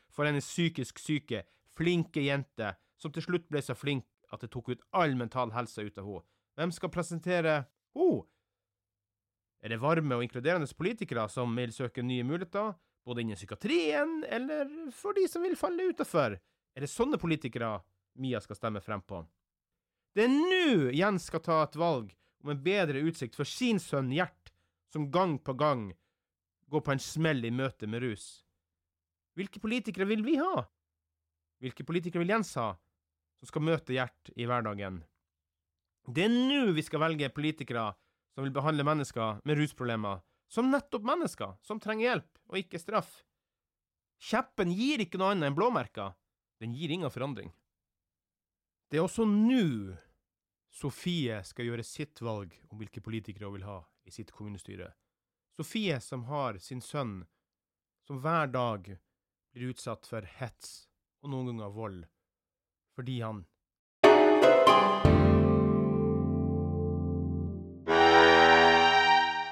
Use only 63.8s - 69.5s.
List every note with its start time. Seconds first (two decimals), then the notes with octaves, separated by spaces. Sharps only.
64.04 D4 D#4 F#4 G#4 D5 E5
64.42 G#4 B4 C5 E5
64.67 G3 G#4 G5 C6
65.05 F2 D3 G3 A3 C4
67.88 E2 G5 A#5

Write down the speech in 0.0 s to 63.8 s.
for hennes psykisk syke, flinke jente som til slutt ble så flink at det tok ut all mental helse ut av henne. Hvem skal presentere henne? Er det varme og inkluderende politikere som vil søke nye muligheter, både innen psykiatrien eller for de som vil falle utafor? Er det sånne politikere Mia skal stemme frem på. Det er nå Jens skal ta et valg om en bedre utsikt for sin sønn Gjert, som gang på gang går på en smell i møte med rus. Hvilke politikere vil vi ha? Hvilke politikere vil Jens ha, som skal møte Gjert i hverdagen? Det er nå vi skal velge politikere som vil behandle mennesker med rusproblemer som nettopp mennesker som trenger hjelp, og ikke straff. Kjeppen gir ikke noe annet enn blåmerker. Den gir ingen forandring. Det er også nå Sofie skal gjøre sitt valg om hvilke politikere hun vil ha i sitt kommunestyre. Sofie som har sin sønn som hver dag blir utsatt for hets og noen ganger vold fordi han